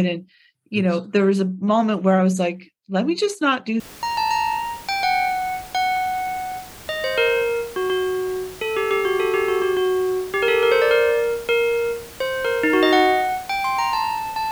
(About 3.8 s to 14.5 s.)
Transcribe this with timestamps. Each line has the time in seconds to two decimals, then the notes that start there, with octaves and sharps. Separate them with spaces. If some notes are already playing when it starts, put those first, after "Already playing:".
4.03 A#5
4.17 A5
4.31 A#5
4.89 G5
5.03 F#5
5.75 F#5
6.89 D#5
7.04 C5
7.18 A#4
7.76 F#4
7.90 F#4
8.61 A4
8.77 G4
8.91 G4
9.05 F#4
9.20 A4
9.34 G4
9.48 F#4
9.62 F#4
9.77 F#4
10.34 G4
10.43 A#4
10.48 A4
10.63 A#4
10.72 C5
10.82 D5
10.91 A#4
11.49 A#4
12.20 C5
12.45 A#4
12.63 D#4
12.73 F#4
12.83 D#5
12.93 F#5
13.49 G5
13.64 C6
13.78 A#5
13.93 A5
14.36 A5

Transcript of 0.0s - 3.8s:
And you know there was a moment where i was like let me just not do